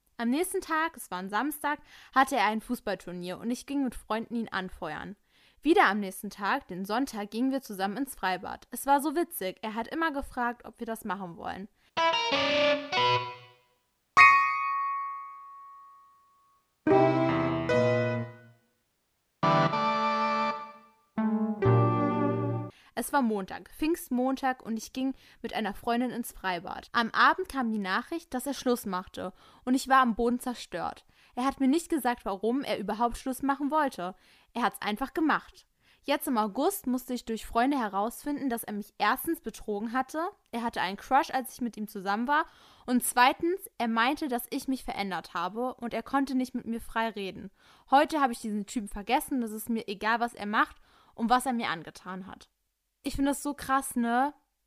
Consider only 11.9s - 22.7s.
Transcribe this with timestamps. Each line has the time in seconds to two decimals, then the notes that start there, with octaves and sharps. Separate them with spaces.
11.98 E4
12.13 A#4
12.32 C#4 D5
12.93 F#4 B4
14.17 C#6 D#6 A#6 C7 C#7 D#7
16.87 C3 D#4 E4 G4
17.29 E2
17.69 A#2 B4 D#5
19.43 D3 E3 G3 B3 D4
19.73 A3 D5
21.18 G#3 A3
21.62 A#2 F#3 D4 G4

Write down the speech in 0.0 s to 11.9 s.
Am nächsten Tag, es war ein Samstag, hatte er ein Fußballturnier und ich ging mit Freunden ihn anfeuern. Wieder am nächsten Tag, den Sonntag, gingen wir zusammen ins Freibad. Es war so witzig. Er hat immer gefragt, ob wir das machen wollen.